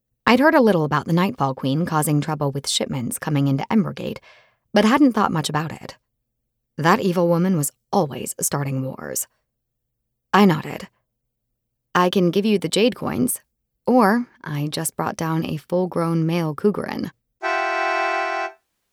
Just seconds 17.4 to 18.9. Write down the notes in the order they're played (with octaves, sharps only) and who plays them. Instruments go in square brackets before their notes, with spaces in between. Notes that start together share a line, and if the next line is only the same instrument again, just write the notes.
[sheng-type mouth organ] F4 G4 E5 F#5 G5 A5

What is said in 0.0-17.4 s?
I'd heard a little about the Nightfall Queen causing trouble with shipments coming into Embergate, but hadn't thought much about it. That evil woman was always starting wars. I nodded. I can give you the jade coins, or I just brought down a full grown male cougarin.